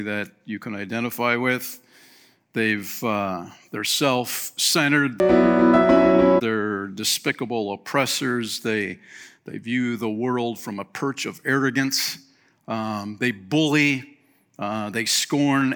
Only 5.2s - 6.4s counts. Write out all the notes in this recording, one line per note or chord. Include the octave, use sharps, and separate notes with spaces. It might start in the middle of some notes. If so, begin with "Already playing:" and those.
Already playing: F#3 D5
B3 E4
F#3
B3 E4
F#3 E5
C#4 E4 B5
F#3
C#4 E4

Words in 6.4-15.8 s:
They're despicable oppressors. They they view the world from a perch of arrogance. Um, they bully. Uh, they scorn